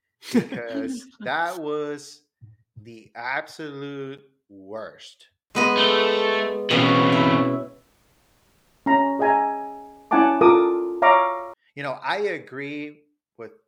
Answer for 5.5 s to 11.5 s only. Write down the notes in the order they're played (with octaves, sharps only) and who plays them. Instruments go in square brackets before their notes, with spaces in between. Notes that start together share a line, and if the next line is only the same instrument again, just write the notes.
[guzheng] G#3 B3 D#5
[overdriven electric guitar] A3
[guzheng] B2 C#4 [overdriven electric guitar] E3 C4
[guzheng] E4
[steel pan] C#4 A#5
G#4 D#5 E5 G#5 A#5
C#4 E4 F#5 G#5 A5 D6
F4 A4 A#4 F#5 D6 D#6
C#5 E5 F5 A#5 C#6 D6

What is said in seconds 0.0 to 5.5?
because that was the absolute worst.